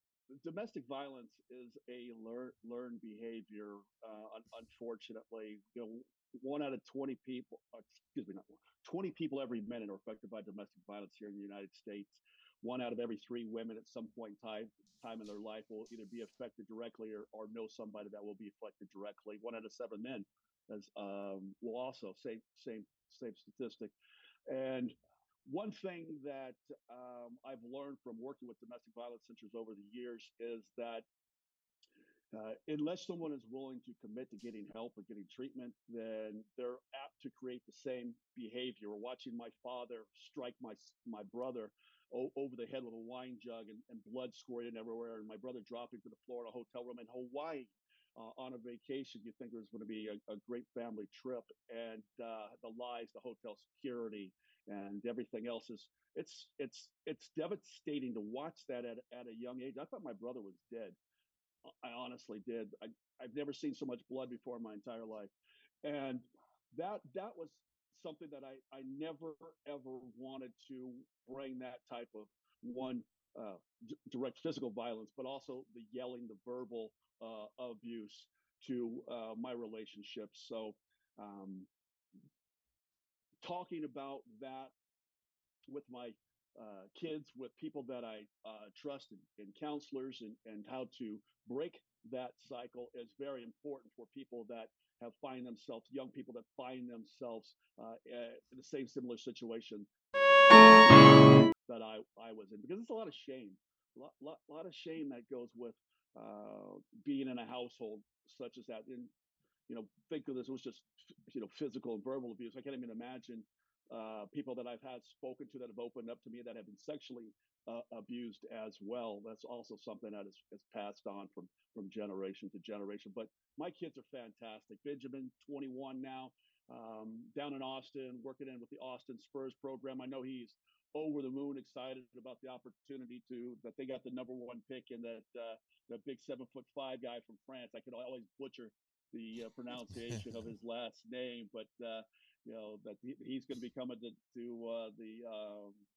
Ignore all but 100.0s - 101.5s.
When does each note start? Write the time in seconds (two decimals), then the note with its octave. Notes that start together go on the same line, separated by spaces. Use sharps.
100.18 C#5
100.50 A3 A#5 C#6
100.90 A#2 C#3 G#3 E4 B5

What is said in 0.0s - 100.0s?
domestic violence is a learn, learned behavior. Uh, un- unfortunately, you know, one out of 20 people, excuse me, not one, 20 people every minute are affected by domestic violence here in the United States one out of every three women at some point in time, time in their life will either be affected directly or, or know somebody that will be affected directly. One out of seven men as um, will also same same same statistic. And one thing that um, I've learned from working with domestic violence centers over the years is that uh, unless someone is willing to commit to getting help or getting treatment, then they're apt to create the same behavior. Watching my father strike my my brother o- over the head with a wine jug and, and blood squirting everywhere, and my brother dropping to the floor in a hotel room in Hawaii. Uh, on a vacation, you think it was going to be a, a great family trip, and uh, the lies, the hotel security, and everything else is it's it's it's devastating to watch that at, at a young age. I thought my brother was dead. I honestly did. I, I've never seen so much blood before in my entire life, and that that was something that I I never ever wanted to bring that type of one uh, d- direct physical violence, but also the yelling, the verbal uh, abuse to uh, my relationships. So, um, talking about that with my uh, kids, with people that I uh, trust and, and counselors, and, and how to break that cycle is very important for people that have find themselves, young people that find themselves uh, in the same similar situation